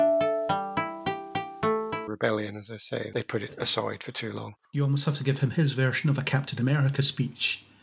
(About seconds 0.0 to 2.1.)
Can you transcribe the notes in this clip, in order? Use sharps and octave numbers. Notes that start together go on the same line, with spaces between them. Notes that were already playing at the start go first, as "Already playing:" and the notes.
Already playing: D4 E5
A4
G3
E4
G4
G4
A3
E4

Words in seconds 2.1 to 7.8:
rebellion, as I say. They put it aside for too long. You almost have to give him his version of a Captain America speech.